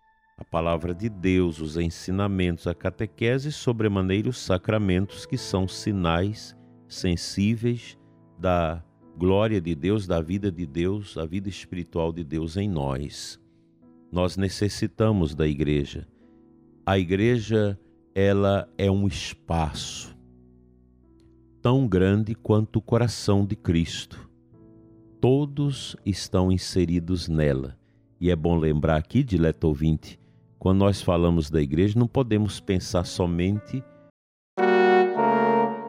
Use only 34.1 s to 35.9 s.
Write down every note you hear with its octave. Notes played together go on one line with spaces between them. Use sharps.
G3 A#3 F#4
C#3 A3 A#3 A#4